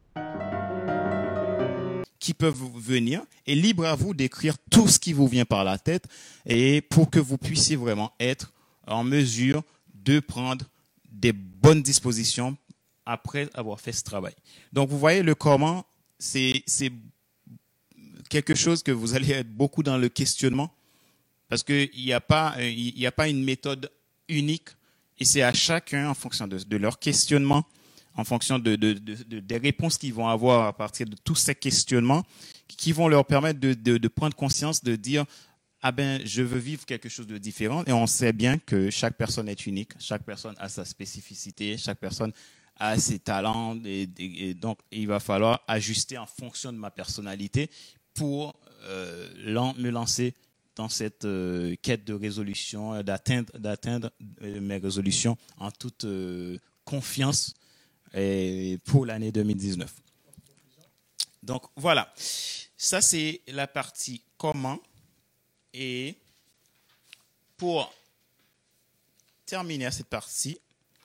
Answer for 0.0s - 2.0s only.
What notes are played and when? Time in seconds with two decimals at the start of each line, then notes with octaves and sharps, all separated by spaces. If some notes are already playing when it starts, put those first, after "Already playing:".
0.16 D#3 F#5
0.34 G2
0.40 E5
0.52 G2 F5
0.70 F#3
0.88 D#3 F5
1.05 G2
1.11 E5
1.24 G2
1.36 D#5
1.42 F#3
1.59 C3 D5
1.77 F#3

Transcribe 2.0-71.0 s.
qui peuvent venir et libre à vous d'écrire tout ce qui vous vient par la tête et pour que vous puissiez vraiment être en mesure de prendre des bonnes dispositions après avoir fait ce travail. Donc vous voyez le comment, c'est quelque chose que vous allez être beaucoup dans le questionnement parce qu'il n'y a pas il n'y a pas une méthode unique et c'est à chacun en fonction de, de leur questionnement en fonction de, de, de, des réponses qu'ils vont avoir à partir de tous ces questionnements, qui vont leur permettre de, prendre conscience, de dire ah ben je veux vivre quelque chose de différent. Et on sait bien que chaque personne est unique, chaque personne a sa spécificité, chaque personne a ses talents, et, donc il va falloir ajuster en fonction de ma personnalité pour euh, me lancer dans cette euh, quête de résolution, d'atteindre euh, mes résolutions en toute confiance pour l'année 2019. Donc voilà, ça c'est la partie comment. Et pour terminer cette partie,